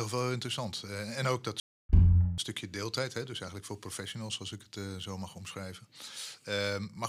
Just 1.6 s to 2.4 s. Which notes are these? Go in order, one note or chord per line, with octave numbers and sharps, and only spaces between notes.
F2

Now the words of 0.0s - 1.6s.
geval interessant. Uh, en ook dat